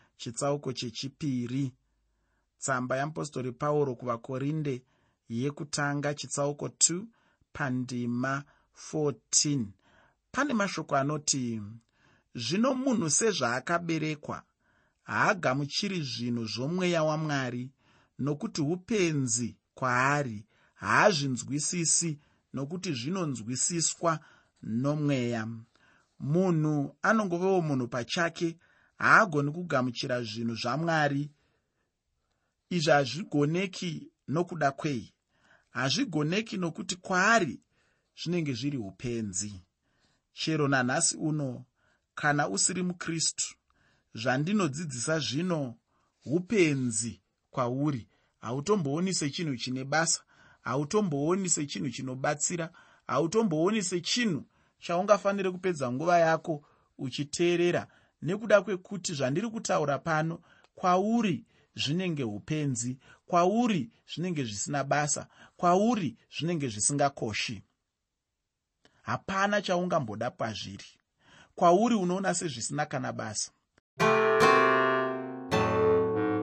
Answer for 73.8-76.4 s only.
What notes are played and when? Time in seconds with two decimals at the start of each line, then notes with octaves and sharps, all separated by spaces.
74.00 C3 A3 F4 G4
74.40 A#3 C4 F#4
75.52 F2 A2 F#3 A5
76.14 G#2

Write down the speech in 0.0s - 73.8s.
chitsauko chechipiri. Tsamba yeapostori pauro kuvakorinde yekutanga chitsauko 2 pandima 14 pane mashoko anoti zvino munhu sezvaakaberekwa haagamuchiri zvinhu zvomweya wamwari nokuti upenzi kwaari haazvinzwisisi nokuti zvinonzwisiswa nomweya. Munhu anongovewo munhu pachake haagoni kugamuchira zvinhu zvamwari. Izvi hazvigoneki nokuda kwei? Hazvigoneki nokuti kwaari zvinenge zviri upenzi. Chero nanhasi uno kana usiri mukristu zvandinodzidzisa zvino upenzi kwauri. Hautombooni sechinhu chine basa hautombooni sechinhu chinobatsira hautombooni sechinhu chaungafaniri kupedza nguva yako uchiteerera. Nekuda kwekuti zvandiri kutaura pano kwauri zvinenge upenzi kwauri zvinenge zvisina basa kwauri zvinenge zvisingakoshi. Hapana chaungamboda kwazviri. Kwauri unoona sezvisina kana basa.